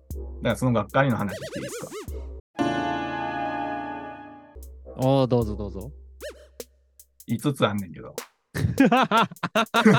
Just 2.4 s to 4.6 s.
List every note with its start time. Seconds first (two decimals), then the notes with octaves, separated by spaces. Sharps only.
2.59 E2 A2 C#3 D4 F4 D#5 G#5